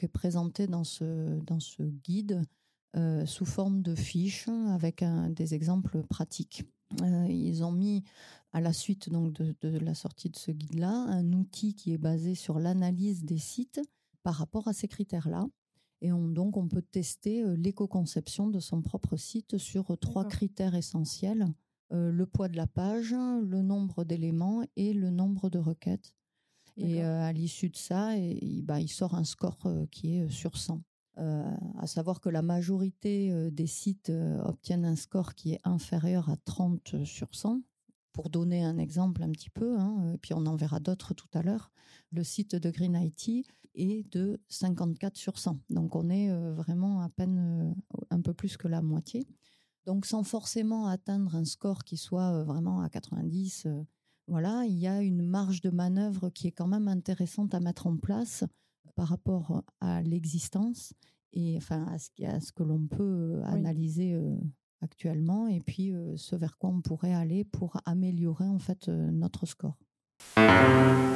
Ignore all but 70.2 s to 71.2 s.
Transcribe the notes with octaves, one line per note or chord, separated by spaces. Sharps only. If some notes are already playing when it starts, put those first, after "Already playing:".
A2
F#2
C3